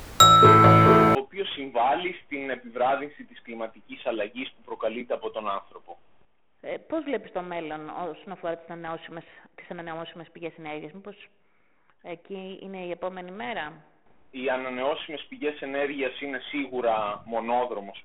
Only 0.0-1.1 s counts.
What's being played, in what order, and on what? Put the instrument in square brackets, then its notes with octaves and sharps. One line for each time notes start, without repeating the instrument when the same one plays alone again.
[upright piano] A1 [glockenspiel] E6
[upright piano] A2 A3
A1
A2 A3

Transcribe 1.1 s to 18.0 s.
οποίο συμβάλλει στην επιβράδυνση της κλιματικής αλλαγής που προκαλείται από τον άνθρωπο. Ε, πώς βλέπεις το μέλλον όσον αφορά τις ανανεώσιμες, τις ανανεώσιμες πηγές ενέργειας, μήπως Εκεί είναι η επόμενη μέρα. Οι ανανεώσιμες πηγές ενέργειας είναι σίγουρα μονόδρομος